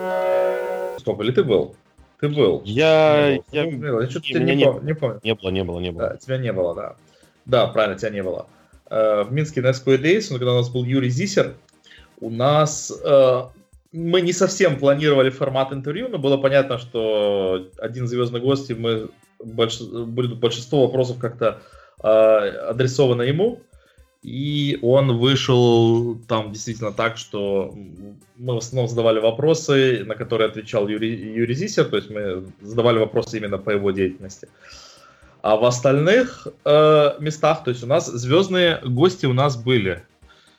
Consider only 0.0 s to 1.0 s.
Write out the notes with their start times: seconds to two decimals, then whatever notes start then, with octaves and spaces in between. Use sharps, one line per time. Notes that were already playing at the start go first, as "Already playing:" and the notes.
Already playing: F#3 A4
0.11 D#5
0.22 C#5
0.32 G#4 B4